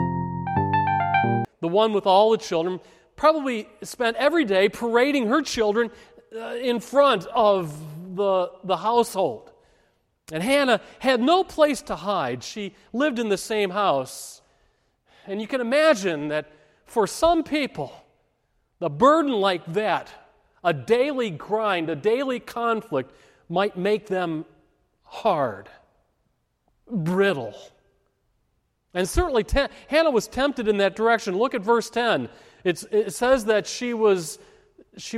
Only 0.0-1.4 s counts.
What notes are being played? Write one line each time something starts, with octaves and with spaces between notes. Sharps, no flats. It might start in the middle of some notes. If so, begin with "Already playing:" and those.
Already playing: F2 C3 F3 A#5
G5
G2 D3 G3 A5
A5
G5
F5
G5
A#2 G3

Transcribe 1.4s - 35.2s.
the one with all the children, probably spent every day parading her children uh, in front of the, the household. And Hannah had no place to hide. She lived in the same house. And you can imagine that for some people, the burden like that, a daily grind, a daily conflict, might make them hard brittle. And certainly, te- Hannah was tempted in that direction. Look at verse 10. It's, it says that she was, she